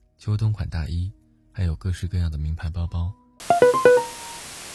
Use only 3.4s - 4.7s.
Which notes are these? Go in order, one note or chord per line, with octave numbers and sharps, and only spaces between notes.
F5
B4
C6
B4
A#5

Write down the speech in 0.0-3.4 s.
秋冬款大衣，还有各式各样的名牌包包，